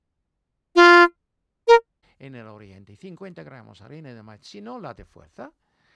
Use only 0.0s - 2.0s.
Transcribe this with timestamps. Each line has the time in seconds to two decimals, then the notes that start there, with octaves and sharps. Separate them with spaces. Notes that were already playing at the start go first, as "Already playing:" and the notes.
0.76 F4
1.68 A#4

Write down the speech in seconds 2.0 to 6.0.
en el oriente, 50 gramos harina de maíz, si no la de fuerza,